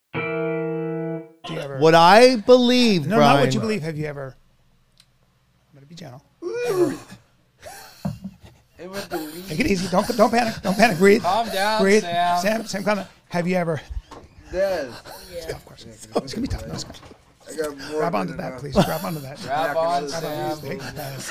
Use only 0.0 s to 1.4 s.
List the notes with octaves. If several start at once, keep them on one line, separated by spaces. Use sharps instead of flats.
E3 E4 A#4 B5 E6